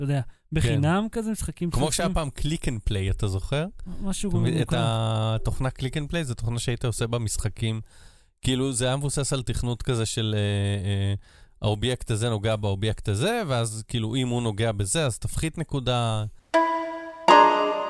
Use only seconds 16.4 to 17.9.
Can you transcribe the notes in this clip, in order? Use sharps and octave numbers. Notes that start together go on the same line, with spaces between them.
E4
G#3 D4 G#4 A#5 C6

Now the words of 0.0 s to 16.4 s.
יודע, בחינם כזה, משחקים כמו. שהיה פעם Click and Play, אתה זוכר? משהו מבין? את. התוכנה Click and Play, זו תוכנה שהיית עושה בה משחקים. כאילו זה היה מבוסס על תכנות כזה של אה, אה, האובייקט הזה נוגע באובייקט הזה, ואז כאילו אם הוא נוגע בזה, אז תפחית נקודה,